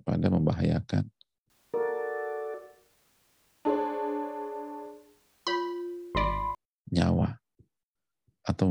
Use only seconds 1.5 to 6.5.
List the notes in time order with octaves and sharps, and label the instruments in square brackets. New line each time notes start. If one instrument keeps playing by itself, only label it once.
[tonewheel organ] F#4 A4 D5 [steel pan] A#4
[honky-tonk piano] D4 G#4 C5 C#5
[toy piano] F4 C#5 [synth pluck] B5
[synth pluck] G#1 D5 [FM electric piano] B5 C6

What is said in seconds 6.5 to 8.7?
nyawa atau